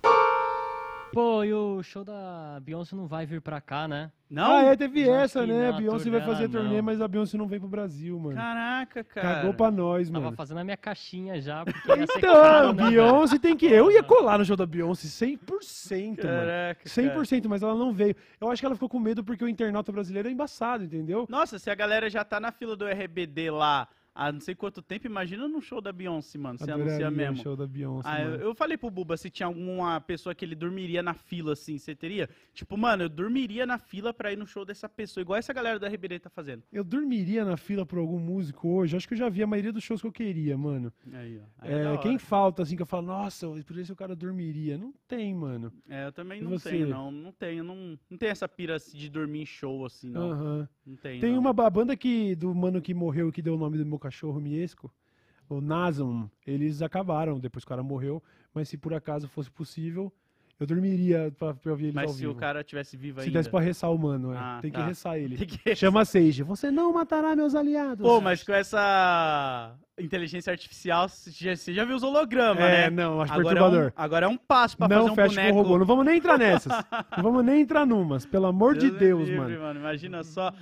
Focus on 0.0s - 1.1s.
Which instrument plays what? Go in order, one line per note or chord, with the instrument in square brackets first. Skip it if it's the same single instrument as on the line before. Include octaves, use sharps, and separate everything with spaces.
[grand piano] A4 A#4 C5 C#6 D6